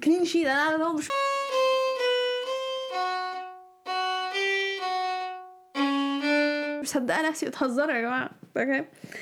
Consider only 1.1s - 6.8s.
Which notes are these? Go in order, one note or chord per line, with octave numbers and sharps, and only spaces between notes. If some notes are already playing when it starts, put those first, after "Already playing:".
Already playing: C#5
C5
B4
C5
F#4
F#4
G4
F#4
C#4
D4